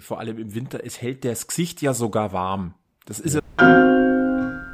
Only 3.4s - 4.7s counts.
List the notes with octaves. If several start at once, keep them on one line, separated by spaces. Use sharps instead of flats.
D#3 C4 F#4 F5 F6 G6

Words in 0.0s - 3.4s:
Vor allem im Winter, es hält das Gesicht ja sogar warm. Das ist ja.